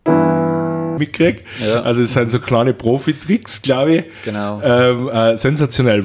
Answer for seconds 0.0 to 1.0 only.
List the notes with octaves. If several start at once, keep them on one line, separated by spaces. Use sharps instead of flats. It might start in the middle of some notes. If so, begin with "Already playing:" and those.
G2 E3 B3 E4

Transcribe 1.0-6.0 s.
mitgekriegt. Ja. Also es sind so kleine Profi-Tricks, glaube ich. Genau. Ähm, äh, sensationell,